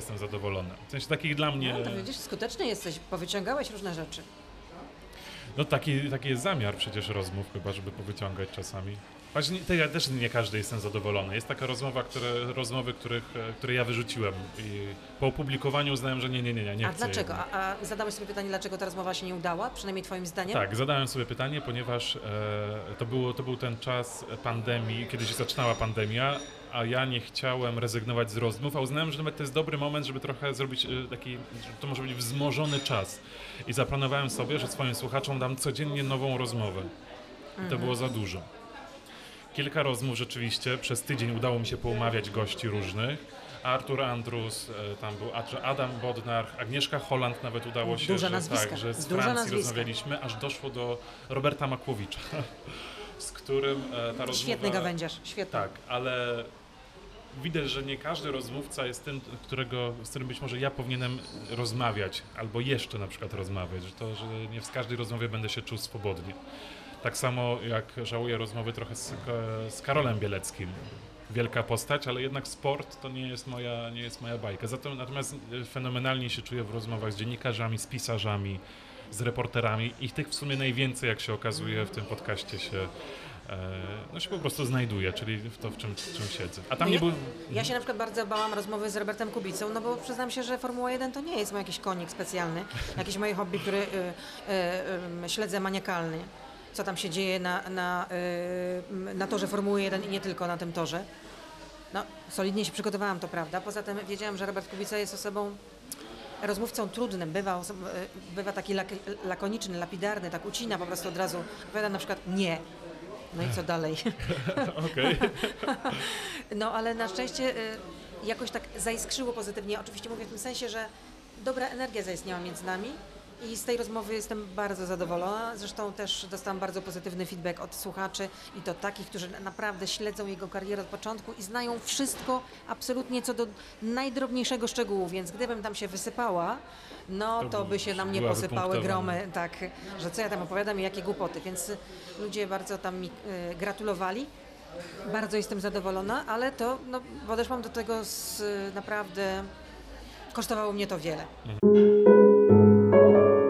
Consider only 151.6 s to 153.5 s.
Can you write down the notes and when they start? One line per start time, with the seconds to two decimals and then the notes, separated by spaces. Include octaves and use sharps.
151.63 G#3
152.06 G#3 B4
152.49 G#2 A4
152.92 G#3 C#5
153.09 C#5
153.15 D5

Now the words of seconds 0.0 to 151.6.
jestem zadowolony. W sensie takich dla mnie... No to widzisz, skuteczny jesteś, powyciągałeś różne rzeczy. No taki, taki jest zamiar przecież rozmów chyba, żeby powyciągać czasami. Choć nie, to ja też nie każdy jestem zadowolony. Jest taka rozmowa, które, rozmowy, których, e, które ja wyrzuciłem i po opublikowaniu uznałem, że nie, nie, nie, nie, nie A chcę dlaczego? A, a zadałeś sobie pytanie, dlaczego ta rozmowa się nie udała? Przynajmniej twoim zdaniem? Tak, zadałem sobie pytanie, ponieważ e, to, było, to był ten czas pandemii, kiedy się zaczynała pandemia, a ja nie chciałem rezygnować z rozmów, a uznałem, że nawet to jest dobry moment, żeby trochę zrobić e, taki, że to może być wzmożony czas. I zaplanowałem sobie, że swoim słuchaczom dam codziennie nową rozmowę. I to było za dużo. Kilka rozmów rzeczywiście, przez tydzień udało mi się poumawiać gości różnych. Artur Andrus, e, tam był Ad- Adam Bodnar, Agnieszka Holland nawet udało się, Duże że, nazwiska, tak, że z duże Francji nazwiska. rozmawialiśmy, aż doszło do Roberta Makłowicza, z którym e, ta rozmowa... Świetny gawędziarz, świetny. Tak, ale widać, że nie każdy rozmówca jest tym, którego, z którym być może ja powinienem rozmawiać, albo jeszcze na przykład rozmawiać, że to, że nie w każdej rozmowie będę się czuł swobodnie. Tak samo jak żałuję rozmowy trochę z, z Karolem Bieleckim. Wielka postać, ale jednak sport to nie jest moja, nie jest moja bajka. Zatem, natomiast e, fenomenalnie się czuję w rozmowach z dziennikarzami, z pisarzami, z reporterami. Ich tych w sumie najwięcej, jak się okazuje, w tym podcaście się, e, no się po prostu znajduje, czyli w to, w czym, w czym siedzę. A tam nie ja, był... ja się na przykład bardzo bałam rozmowy z Robertem Kubicą, no bo przyznam się, że Formuła 1 to nie jest mój jakiś konik specjalny, jakieś moje hobby, który y, y, y, śledzę maniakalnie. Co tam się dzieje na, na, y, na torze Formuły 1 i nie tylko na tym torze. No, solidnie się przygotowałam, to prawda. Poza tym wiedziałam, że Robert Kubica jest osobą rozmówcą trudnym, bywa, y, bywa taki lak, lakoniczny, lapidarny, tak ucina po prostu od razu. Powiada na przykład nie. No i co dalej? Okej. No ale na szczęście y, jakoś tak zaiskrzyło pozytywnie. Oczywiście mówię w tym sensie, że dobra energia zaistniała między nami i z tej rozmowy jestem bardzo zadowolona. Zresztą też dostałam bardzo pozytywny feedback od słuchaczy i to takich, którzy naprawdę śledzą jego karierę od początku i znają wszystko absolutnie co do najdrobniejszego szczegółu, więc gdybym tam się wysypała, no To to, by się na mnie posypały gromy, tak, że co ja tam opowiadam i jakie głupoty, więc ludzie bardzo tam mi y, gratulowali. Bardzo jestem zadowolona, ale to no, podeszłam do tego z y, naprawdę. Kosztowało mnie to wiele.